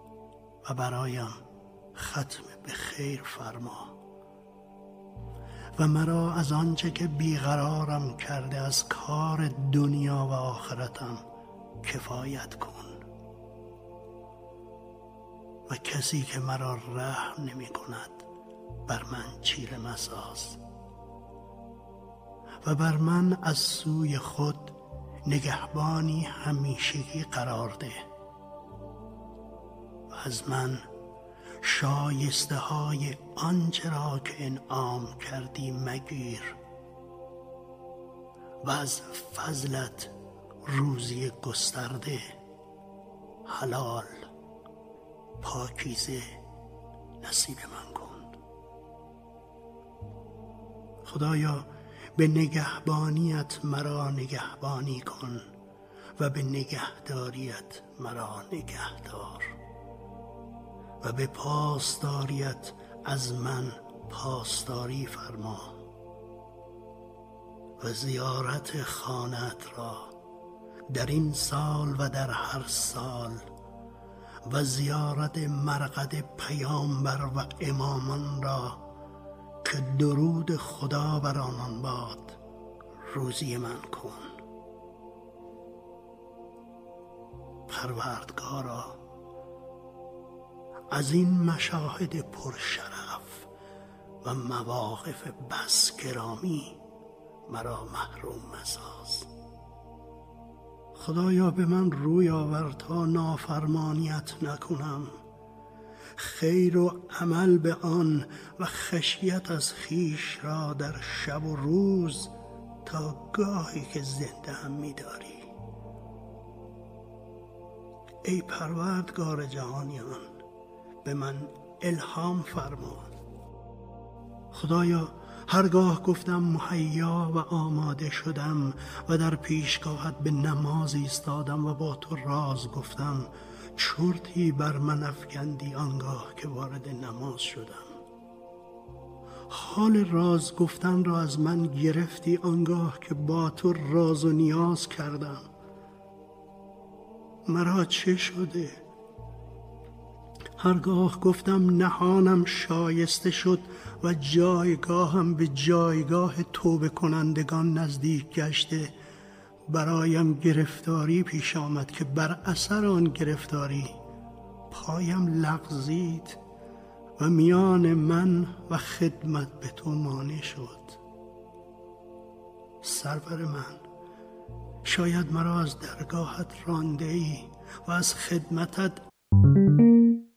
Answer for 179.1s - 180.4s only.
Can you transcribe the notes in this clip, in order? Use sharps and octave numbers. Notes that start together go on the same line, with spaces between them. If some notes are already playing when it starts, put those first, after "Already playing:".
G2
C#3
G3
D3
A#3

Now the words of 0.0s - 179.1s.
و برایم ختم به خیر فرما. و مرا از آنچه که بیقرارم کرده از کار دنیا و آخرتم کفایت کن. و کسی که مرا رحم نمی کند بر من چیره مساز. و بر من از سوی خود نگهبانی همیشگی قرار ده. و از من شایسته های آنچه را که انعام کردی مگیر. و از فضلت روزی گسترده حلال. پاکیزه نصیب من کن خدایا به نگهبانیت مرا نگهبانی کن و به نگهداریت مرا نگهدار و به پاسداریت از من پاسداری فرما و زیارت خانت را در این سال و در هر سال و زیارت مرقد پیامبر و امامان را که درود خدا بر آنان باد روزی من کن. پروردگارا از این مشاهد پرشرف و مواقف بس گرامی مرا محروم مساز. خدایا به من روی آور تا نافرمانیت نکنم. خیر و عمل به آن و خشیت از خیش را در شب و روز تا گاهی که زنده هم میداری. ای پروردگار جهانیان به من الهام فرما. خدایا هرگاه گفتم مهیا و آماده شدم و در پیشگاهت به نماز ایستادم و با تو راز گفتم چرتی بر من افکندی آنگاه که وارد نماز شدم. حال راز گفتن را از من گرفتی آنگاه که با تو راز و نیاز کردم. مرا چه شده؟ هرگاه گفتم نهانم شایسته شد و جایگاهم به جایگاه توبه کنندگان نزدیک گشته. برایم گرفتاری پیش آمد که بر اثر آن گرفتاری پایم لغزید و میان من و خدمت به تو مانع شد. سرور من شاید مرا از درگاهت رانده ای و از خدمتت